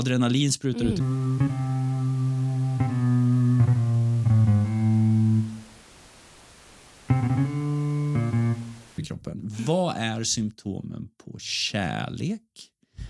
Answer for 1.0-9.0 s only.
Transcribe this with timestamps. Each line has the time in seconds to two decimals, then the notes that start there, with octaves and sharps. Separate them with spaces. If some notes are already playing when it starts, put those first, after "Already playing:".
Already playing: C3
1.40 C#3
1.49 C3
2.80 C3
2.89 B2
3.60 A#2
3.67 B2
3.75 A#2
4.26 A#2
4.30 A2
4.47 G#2
4.65 A2
7.10 C3
7.23 B2
7.30 C3
7.37 C#3
7.45 D3
8.15 A#2
8.33 A#2